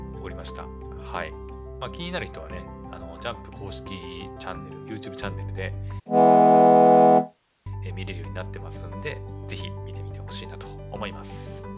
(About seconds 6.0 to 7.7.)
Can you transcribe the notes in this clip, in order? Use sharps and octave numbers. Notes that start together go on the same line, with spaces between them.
E3 G#3 B3